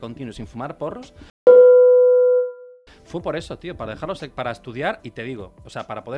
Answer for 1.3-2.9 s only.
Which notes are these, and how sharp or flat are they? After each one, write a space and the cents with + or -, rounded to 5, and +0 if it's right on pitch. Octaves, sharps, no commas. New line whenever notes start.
B4 +15